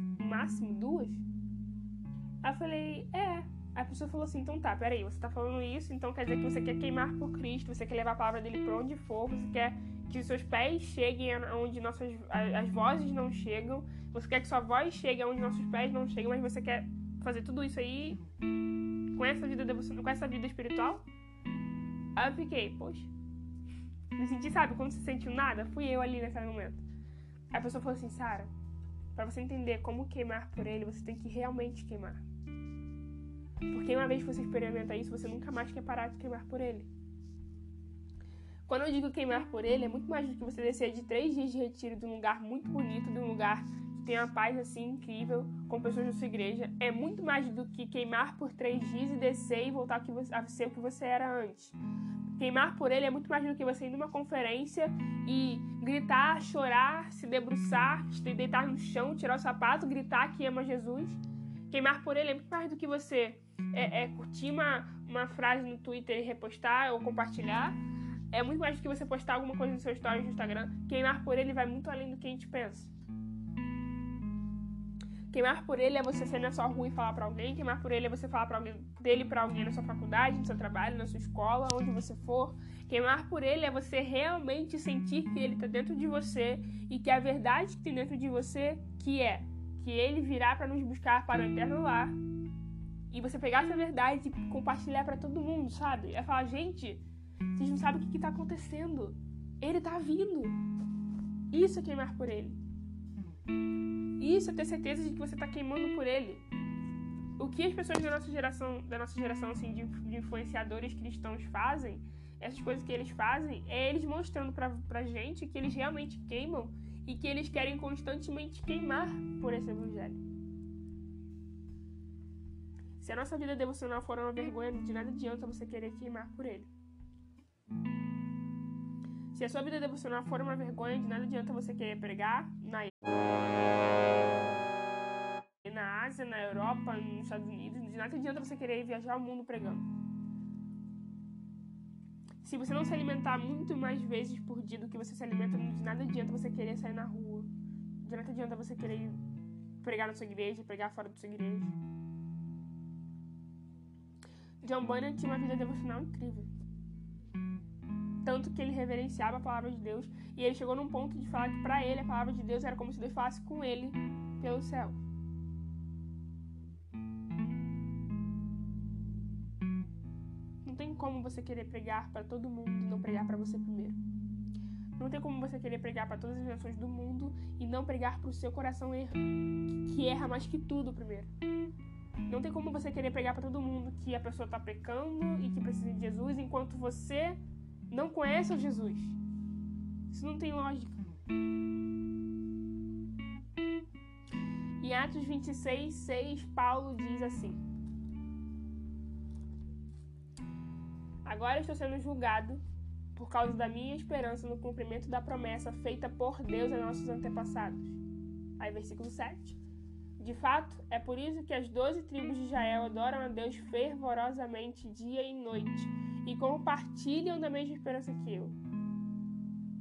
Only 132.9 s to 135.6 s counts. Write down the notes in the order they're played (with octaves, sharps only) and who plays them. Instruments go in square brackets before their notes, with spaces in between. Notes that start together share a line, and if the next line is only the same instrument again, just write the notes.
[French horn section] G#2 [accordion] B2 G3 G#5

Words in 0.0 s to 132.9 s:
máximo duas? Aí eu falei: é. Aí a pessoa falou assim: então tá, peraí, você tá falando isso, então quer dizer que você quer queimar por Cristo, você quer levar a palavra dele pra onde for, você quer que os seus pés cheguem onde nossas as vozes não chegam. Você quer que sua voz chegue onde nossos pés não chegam, mas você quer fazer tudo isso aí com essa vida com essa vida espiritual? Aí eu fiquei, poxa. Me senti, sabe, quando você sentiu nada? Fui eu ali nesse momento. Aí a pessoa falou assim, Sara, para você entender como queimar por ele, você tem que realmente queimar. Porque uma vez que você experimenta isso, você nunca mais quer parar de queimar por ele. Quando eu digo queimar por ele, é muito mais do que você descer de três dias de retiro de um lugar muito bonito, de um lugar que tem uma paz assim incrível, com pessoas da sua igreja. É muito mais do que queimar por três dias e descer e voltar a ser o que você era antes. Queimar por ele é muito mais do que você ir numa conferência e gritar, chorar, se debruçar, se deitar no chão, tirar o sapato, gritar que ama Jesus. Queimar por ele é muito mais do que você é, é curtir uma, uma frase no Twitter e repostar ou compartilhar é muito mais do que você postar alguma coisa no seu story no Instagram. Queimar por ele vai muito além do que a gente pensa. Queimar por ele é você sair na sua rua e falar para alguém. Queimar por ele é você falar pra alguém, dele para alguém na sua faculdade, no seu trabalho, na sua escola, onde você for. Queimar por ele é você realmente sentir que ele está dentro de você e que a verdade que tem dentro de você, que é que ele virá para nos buscar para o eterno lar e você pegar essa verdade e compartilhar para todo mundo, sabe? É falar, gente, vocês não sabem o que, que tá acontecendo. Ele tá vindo. Isso é queimar por ele. Isso é ter certeza de que você tá queimando por ele. O que as pessoas da nossa geração, da nossa geração assim, de, de influenciadores cristãos fazem, essas coisas que eles fazem, é eles mostrando pra, pra gente que eles realmente queimam e que eles querem constantemente queimar por esse evangelho. Se a nossa vida devocional for uma vergonha, de nada adianta você querer queimar por ele. Se a sua vida devocional for uma vergonha, de nada adianta você querer pregar na,